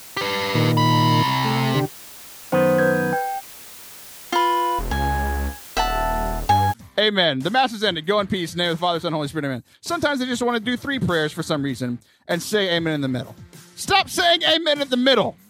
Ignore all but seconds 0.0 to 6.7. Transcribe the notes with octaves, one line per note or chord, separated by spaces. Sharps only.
G4 B4
A#2 D#3
C3 B5
A3
D3 G4
F#2 D#3 B3 C5
B4 G6 G#6
G5
F4 B4
E1
C#2 G#5
D#1 E5 F#5 A5
G2 G#5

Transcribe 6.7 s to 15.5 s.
Amen. The mass is ended. Go in peace. In the name of the Father, Son, Holy Spirit. Amen. Sometimes they just want to do three prayers for some reason and say amen in the middle. Stop saying amen in the middle.